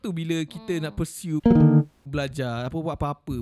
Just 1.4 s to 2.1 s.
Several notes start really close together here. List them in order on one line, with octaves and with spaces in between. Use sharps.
A#3 F#3 D#3 D3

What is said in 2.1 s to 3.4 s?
belajar apa buat apa-apa